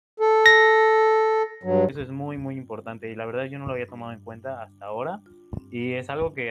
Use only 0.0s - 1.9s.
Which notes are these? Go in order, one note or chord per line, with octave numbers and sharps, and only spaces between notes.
A4
A#6
G2 F#3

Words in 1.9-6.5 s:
eso es muy, muy importante y la verdad yo no lo había tomado en cuenta hasta ahora. Y es algo que